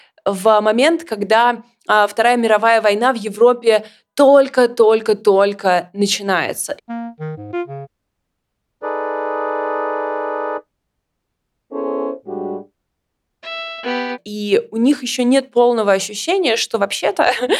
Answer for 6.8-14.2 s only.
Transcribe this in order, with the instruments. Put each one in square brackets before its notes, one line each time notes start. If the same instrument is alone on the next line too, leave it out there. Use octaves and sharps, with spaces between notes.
[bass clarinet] A#3
D#3
G#2
F4
C#3
[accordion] D#4 G#4 A4 B4 D5
[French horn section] B3 C#4 E4 G#4 A4 C5
A2 G3 G#3 D4 F#4 G4
[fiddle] E5
B3 G4